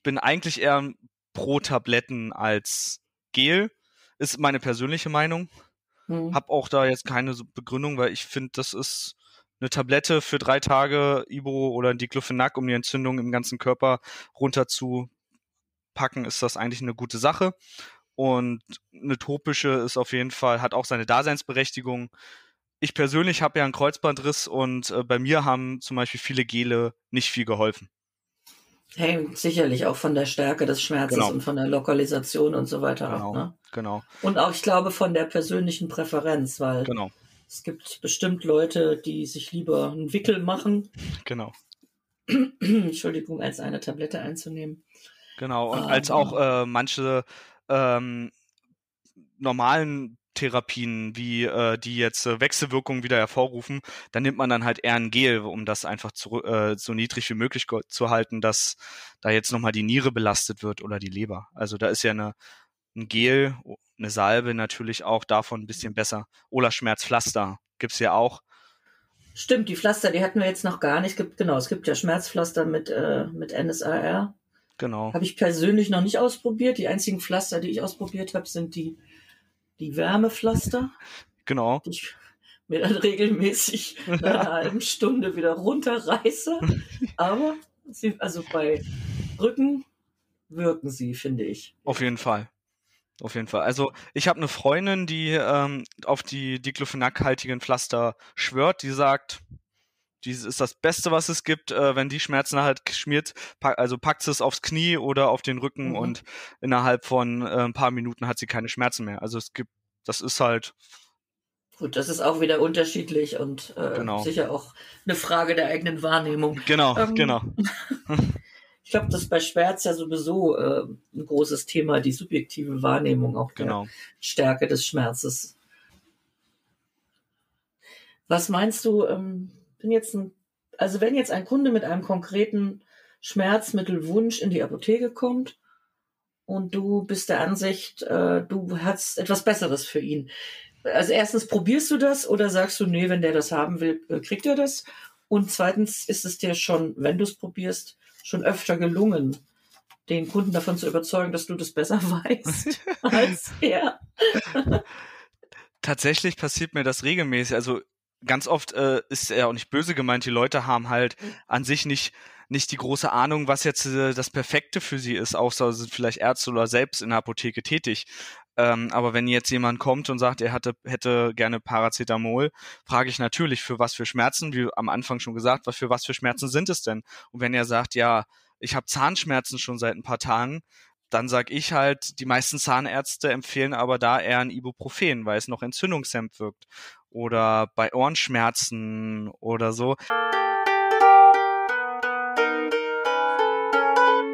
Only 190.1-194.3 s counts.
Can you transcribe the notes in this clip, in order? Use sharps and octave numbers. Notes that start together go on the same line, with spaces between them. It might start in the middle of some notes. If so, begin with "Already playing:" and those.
Already playing: A#3 A4
G4
G4
A4
G4 A#4
G4
B3
B3
D#4 A#4
D#4 A#4
C#4 B4
A4
C#4 A#4
B4
A4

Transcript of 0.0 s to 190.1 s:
bin eigentlich eher pro Tabletten als Gel, ist meine persönliche Meinung. Mhm. Hab auch da jetzt keine Begründung, weil ich finde, das ist eine Tablette für drei Tage Ibo oder ein Diclofenac, um die Entzündung im ganzen Körper runter zu packen, ist das eigentlich eine gute Sache. Und eine topische ist auf jeden Fall, hat auch seine Daseinsberechtigung. Ich persönlich habe ja einen Kreuzbandriss und äh, bei mir haben zum Beispiel viele Gele nicht viel geholfen. Hängt sicherlich auch von der Stärke des Schmerzes genau. und von der Lokalisation und so weiter genau, ab. Ne? Genau. Und auch, ich glaube, von der persönlichen Präferenz, weil genau. es gibt bestimmt Leute, die sich lieber einen Wickel machen. Genau. Entschuldigung, als eine Tablette einzunehmen. Genau, und um, als auch äh, manche ähm, normalen Therapien, wie äh, die jetzt äh, Wechselwirkungen wieder hervorrufen, dann nimmt man dann halt eher ein Gel, um das einfach zu, äh, so niedrig wie möglich zu halten, dass da jetzt nochmal die Niere belastet wird oder die Leber. Also da ist ja eine, ein Gel, eine Salbe natürlich auch davon ein bisschen besser. Oder Schmerzpflaster gibt's ja auch. Stimmt, die Pflaster, die hatten wir jetzt noch gar nicht. Es gibt, genau, es gibt ja Schmerzpflaster mit, äh, mit NSAR. Genau. Habe ich persönlich noch nicht ausprobiert. Die einzigen Pflaster, die ich ausprobiert habe, sind die die Wärmepflaster. Genau. Die ich mir dann regelmäßig nach einer halben Stunde wieder runterreiße. Aber sie, also bei Rücken wirken sie, finde ich. Auf jeden Fall. Auf jeden Fall. Also ich habe eine Freundin, die ähm, auf die Diclofenac-haltigen Pflaster schwört, die sagt, dies ist das Beste, was es gibt. Äh, wenn die Schmerzen halt schmiert, pack, also packt sie es aufs Knie oder auf den Rücken mhm. und innerhalb von äh, ein paar Minuten hat sie keine Schmerzen mehr. Also es gibt, das ist halt. Gut, das ist auch wieder unterschiedlich und äh, genau. sicher auch eine Frage der eigenen Wahrnehmung. Genau, ähm, genau. ich glaube, das ist bei Schmerz ja sowieso äh, ein großes Thema, die subjektive Wahrnehmung auch der genau. Stärke des Schmerzes. Was meinst du, ähm, bin jetzt ein, also wenn jetzt ein Kunde mit einem konkreten Schmerzmittelwunsch in die Apotheke kommt und du bist der Ansicht, äh, du hast etwas Besseres für ihn. Also erstens probierst du das oder sagst du, nee, wenn der das haben will, äh, kriegt er das? Und zweitens ist es dir schon, wenn du es probierst, schon öfter gelungen, den Kunden davon zu überzeugen, dass du das besser weißt als er. Tatsächlich passiert mir das regelmäßig. Also ganz oft äh, ist er auch nicht böse gemeint, die Leute haben halt mhm. an sich nicht nicht die große Ahnung, was jetzt äh, das Perfekte für sie ist, außer sind vielleicht Ärzte oder selbst in der Apotheke tätig. Ähm, aber wenn jetzt jemand kommt und sagt, er hatte, hätte gerne Paracetamol, frage ich natürlich, für was für Schmerzen, wie am Anfang schon gesagt, was für was für Schmerzen sind es denn? Und wenn er sagt, ja, ich habe Zahnschmerzen schon seit ein paar Tagen, dann sag ich halt, die meisten Zahnärzte empfehlen aber da eher ein Ibuprofen, weil es noch entzündungshemmend wirkt oder bei Ohrenschmerzen oder so,